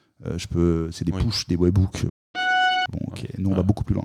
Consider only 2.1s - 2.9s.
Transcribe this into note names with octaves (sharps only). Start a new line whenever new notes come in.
F#5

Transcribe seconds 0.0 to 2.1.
Euh, je peux, c'est des Oui. push, des webbooks.